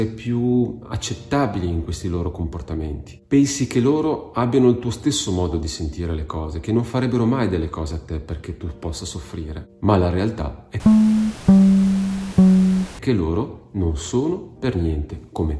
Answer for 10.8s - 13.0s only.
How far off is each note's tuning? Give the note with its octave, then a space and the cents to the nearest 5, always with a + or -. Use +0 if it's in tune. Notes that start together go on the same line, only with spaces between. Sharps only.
A3 -30
G3 -25
F#3 +20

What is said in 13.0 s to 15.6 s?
che loro non sono per niente come